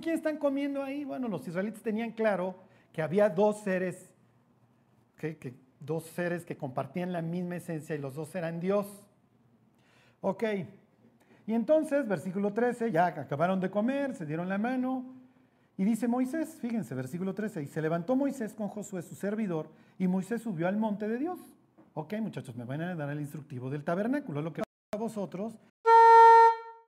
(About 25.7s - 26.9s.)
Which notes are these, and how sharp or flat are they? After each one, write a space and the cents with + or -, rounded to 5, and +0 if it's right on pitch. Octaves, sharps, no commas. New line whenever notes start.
A#4 -30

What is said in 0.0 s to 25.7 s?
quién están comiendo ahí? Bueno, los israelitas tenían claro que había dos seres, que, dos seres que compartían la misma esencia y los dos eran Dios. Ok, y entonces, versículo 13, ya acabaron de comer, se dieron la mano, y dice Moisés, fíjense, versículo 13, y se levantó Moisés con Josué, su servidor, y Moisés subió al monte de Dios. Ok, muchachos, me van a dar el instructivo del tabernáculo, lo que a vosotros.